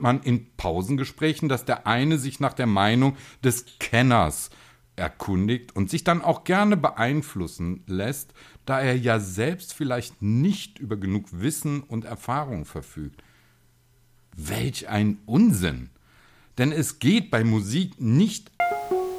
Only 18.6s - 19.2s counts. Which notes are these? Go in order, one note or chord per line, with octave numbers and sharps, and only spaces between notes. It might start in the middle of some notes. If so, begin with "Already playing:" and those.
Already playing: F5
G#4
F#4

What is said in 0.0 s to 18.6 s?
man in Pausengesprächen, dass der eine sich nach der Meinung des Kenners erkundigt und sich dann auch gerne beeinflussen lässt, da er ja selbst vielleicht nicht über genug Wissen und Erfahrung verfügt. Welch ein Unsinn! Denn es geht bei Musik nicht